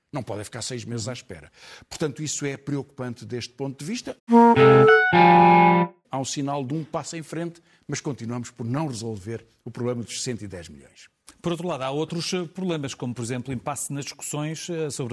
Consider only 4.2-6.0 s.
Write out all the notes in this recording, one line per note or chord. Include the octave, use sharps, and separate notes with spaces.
A#3
C3 G#3 A4
F#5
F3 G3 G#5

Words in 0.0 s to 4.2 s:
Não podem ficar seis meses à espera. Portanto, isso é preocupante deste ponto de vista.